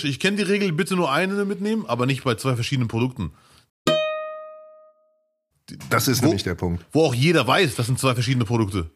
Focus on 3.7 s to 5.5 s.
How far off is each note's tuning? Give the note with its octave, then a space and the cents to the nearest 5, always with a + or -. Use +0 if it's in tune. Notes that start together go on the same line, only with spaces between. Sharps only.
D#5 +0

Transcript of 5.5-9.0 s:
Das ist Wo- nämlich der Punkt. Wo auch jeder weiß, das sind zwei verschiedene Produkte.